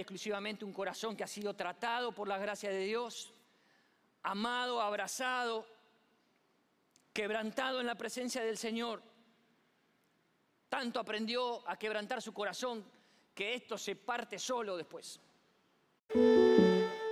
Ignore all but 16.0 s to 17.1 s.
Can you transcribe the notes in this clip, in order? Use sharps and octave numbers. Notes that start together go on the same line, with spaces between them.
B3 A4
F#4
F#3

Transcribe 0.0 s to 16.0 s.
y exclusivamente un corazón que ha sido tratado por la gracia de Dios amado, abrazado, quebrantado en la presencia del Señor. Tanto aprendió a quebrantar su corazón que esto se parte solo después.